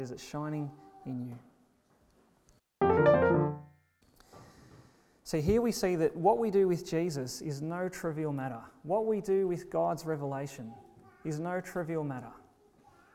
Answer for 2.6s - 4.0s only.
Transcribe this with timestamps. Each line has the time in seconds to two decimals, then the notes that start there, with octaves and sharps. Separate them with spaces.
2.81 F2 G4
2.90 A4
2.97 D3 F3 A#4
3.06 D5
3.14 F2 C5
3.22 A#4
3.30 D3 F3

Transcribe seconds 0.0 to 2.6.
Is it shining in you?